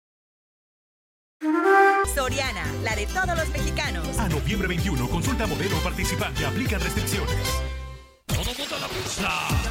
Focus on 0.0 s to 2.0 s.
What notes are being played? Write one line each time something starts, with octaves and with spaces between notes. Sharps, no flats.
D#4
F4
G4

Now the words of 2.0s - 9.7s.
Soriana, la de todos los mexicanos. A noviembre 21, consulta modelo participante, aplica restricciones. Todo mundo la pista.